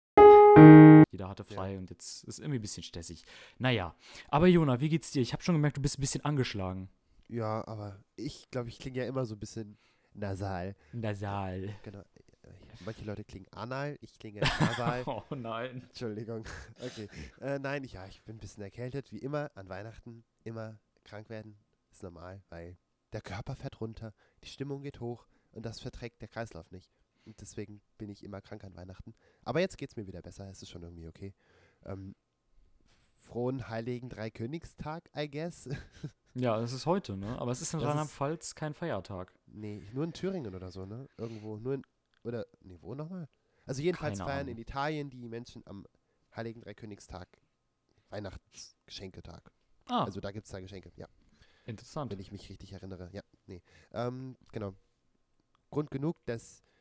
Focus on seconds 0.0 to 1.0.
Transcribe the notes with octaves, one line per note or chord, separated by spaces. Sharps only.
G#4
D#3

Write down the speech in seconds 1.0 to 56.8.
Jeder hatte frei und jetzt ist irgendwie ein bisschen stressig. Naja, aber Jona, wie geht's dir? Ich habe schon gemerkt, du bist ein bisschen angeschlagen. Ja, aber ich glaube, ich klinge ja immer so ein bisschen nasal. Nasal. Genau. Manche Leute klingen anal, ich klinge nasal. Oh nein. Entschuldigung. Okay. Äh, nein, ich, ja, ich bin ein bisschen erkältet, wie immer an Weihnachten. Immer krank werden ist normal, weil der Körper fährt runter, die Stimmung geht hoch und das verträgt der Kreislauf nicht. Und deswegen bin ich immer krank an Weihnachten. Aber jetzt geht es mir wieder besser, es ist schon irgendwie okay. Ähm, frohen Heiligen Dreikönigstag, I guess. Ja, es ist heute, ne? Aber es ist in Das Rheinland-Pfalz kein Feiertag. nee, nur in Thüringen oder so, ne? Irgendwo, nur in, oder, nee, wo nochmal? Also jedenfalls Keine feiern Ahnung. in Italien die Menschen am Heiligen Dreikönigstag Weihnachtsgeschenketag. Ah, Also da gibt es da Geschenke, ja, interessant. wenn ich mich richtig erinnere. Ja, nee. Ähm, genau. Grund genug, dass